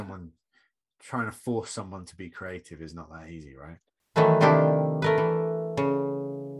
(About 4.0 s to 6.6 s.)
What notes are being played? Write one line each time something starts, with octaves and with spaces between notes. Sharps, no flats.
D#3 E3 F#3 A3 B4
C3 D#3 F3 D4 E4 G4
A3 A#4 B4
E3
C#3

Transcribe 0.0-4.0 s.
someone trying to force someone to be creative is not that easy right